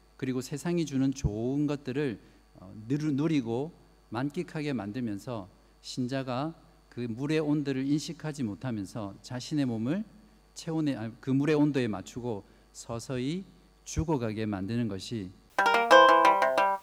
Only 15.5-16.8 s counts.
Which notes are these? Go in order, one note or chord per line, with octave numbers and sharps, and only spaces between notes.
G3
A#4
A#3
E3 C5
E3
G3
C3
G3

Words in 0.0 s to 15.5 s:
그리고 세상이 주는 좋은 것들을 어, 누리고 만끽하게 만들면서 신자가 그 물의 온도를 인식하지 못하면서 자신의 몸을 체온에 그 물의 온도에 맞추고 서서히 죽어가게 만드는 것이